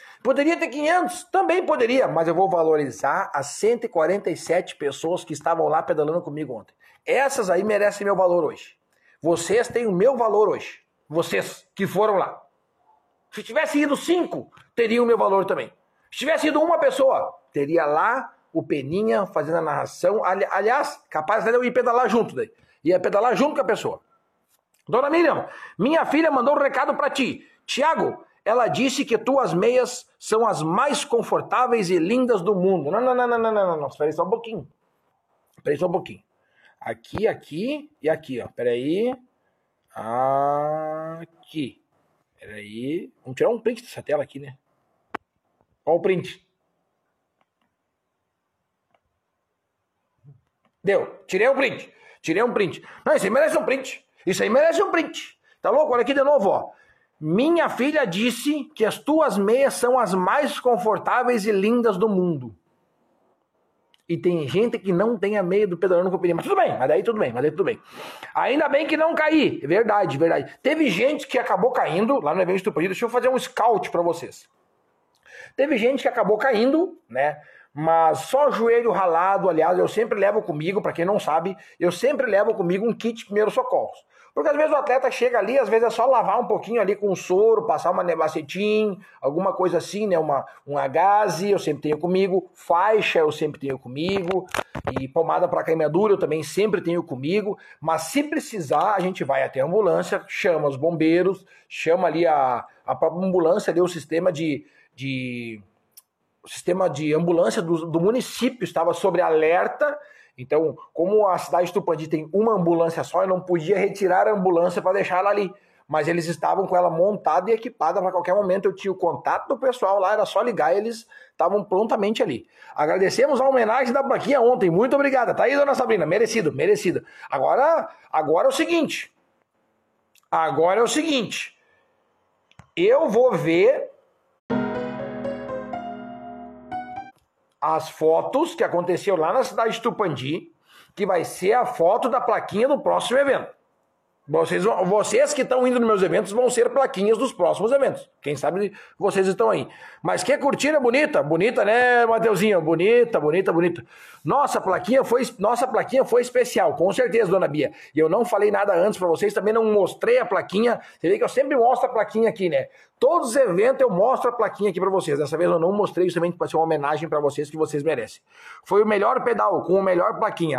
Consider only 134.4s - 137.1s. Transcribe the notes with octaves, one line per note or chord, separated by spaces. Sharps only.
C#2 B2 G#3 B3 A#4
B4
C#5
C#5
C5
F5
F#5
G5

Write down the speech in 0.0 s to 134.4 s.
Poderia ter 500? Também poderia, mas eu vou valorizar as 147 pessoas que estavam lá pedalando comigo ontem. Essas aí merecem meu valor hoje. Vocês têm o meu valor hoje. Vocês que foram lá. Se tivesse ido cinco, teria o meu valor também. Se tivesse ido uma pessoa, teria lá o Peninha fazendo a narração. aliás, capaz de eu ir pedalar junto daí. Ia pedalar junto com a pessoa. Dona Miriam, minha filha mandou um recado para ti. Tiago, ela disse que tuas meias são as mais confortáveis e lindas do mundo. Não, não, não, não, não, não, não. Espera aí só um pouquinho. Espera aí só um pouquinho. Aqui, aqui e aqui, ó. Espera aí. Aqui. Espera aí. Vamos tirar um print dessa tela aqui, né? Qual o print? Deu. Tirei um print. Tirei um print. Não, isso aí merece um print. Isso aí merece um print. Tá louco? Olha aqui de novo, ó. Minha filha disse que as tuas meias são as mais confortáveis e lindas do mundo. E tem gente que não tem a meia do pedalando com pneu. Mas tudo bem, mas daí tudo bem, mas daí tudo bem. Ainda bem que não caí. Verdade, verdade. Teve gente que acabou caindo lá no evento do Deixa eu fazer um scout para vocês. Teve gente que acabou caindo, né? mas só joelho ralado, aliás, eu sempre levo comigo, para quem não sabe, eu sempre levo comigo um kit de primeiros socorros. Porque às vezes o atleta chega ali, às vezes é só lavar um pouquinho ali com soro, passar uma nebacetim, alguma coisa assim, né? Uma, um agaze, eu sempre tenho comigo, faixa eu sempre tenho comigo, e pomada para queimadura eu também sempre tenho comigo, mas se precisar, a gente vai até a ambulância, chama os bombeiros, chama ali a, a própria ambulância, ali o sistema de, de o sistema de ambulância do, do município estava sobre alerta então, como a cidade de Tupandi tem uma ambulância só, eu não podia retirar a ambulância para deixar ela ali. Mas eles estavam com ela montada e equipada para qualquer momento. Eu tinha o contato do pessoal lá, era só ligar e eles estavam prontamente ali. Agradecemos a homenagem da Braquinha ontem. Muito obrigada. Tá aí, dona Sabrina. Merecido, merecido. Agora, agora é o seguinte. Agora é o seguinte. Eu vou ver